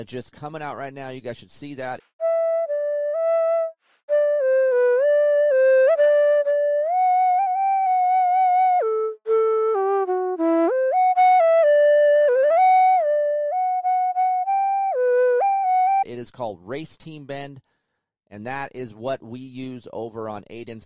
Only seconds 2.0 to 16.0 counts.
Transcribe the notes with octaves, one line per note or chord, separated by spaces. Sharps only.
E5
D5
E5
D5
C5
B4
D5
C5
E5
D5
D5
F#5
G5
F#5
G5
F#5
A4
A4
G4
F#4
E4
C5
F#5
F#5
E5
D5
B4
C5
D5
E5
F#5
D5
F#5
F#5
F#5
G5
B4
G5
F#5
G5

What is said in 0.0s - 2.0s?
that's just coming out right now. You guys should see that.